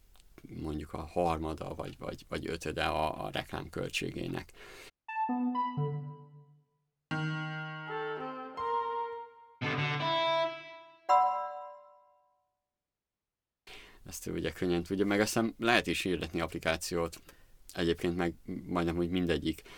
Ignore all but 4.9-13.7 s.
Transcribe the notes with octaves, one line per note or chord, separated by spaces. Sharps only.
A5
B3
B5
D3
D#3
A4
C4
A#4 C6
B2 D3
D3
E4
D5 F#5 B5 C6 E6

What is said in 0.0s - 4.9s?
mondjuk a harmada, vagy, vagy, vagy ötöde a, a reklámköltségének.